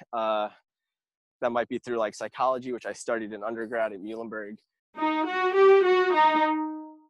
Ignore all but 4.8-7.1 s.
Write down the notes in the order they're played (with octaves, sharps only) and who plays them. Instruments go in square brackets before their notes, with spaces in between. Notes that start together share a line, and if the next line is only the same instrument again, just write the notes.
[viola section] D#4
F#4
G4
F#4
D#4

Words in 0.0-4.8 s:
uh, that might be through like psychology, which I studied in undergrad at Muhlenberg.